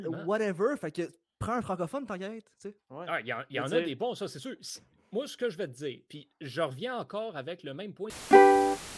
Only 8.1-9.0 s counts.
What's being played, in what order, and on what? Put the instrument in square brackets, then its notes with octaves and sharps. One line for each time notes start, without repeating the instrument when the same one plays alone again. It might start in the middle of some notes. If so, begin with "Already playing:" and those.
[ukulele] D4 G4 B4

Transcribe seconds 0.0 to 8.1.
whatever. Fait que prends un francophone, t'inquiète. Ah, il y, y en a des bons, ça, c'est sûr. Moi, ce que je vais te dire, puis je reviens encore avec le même point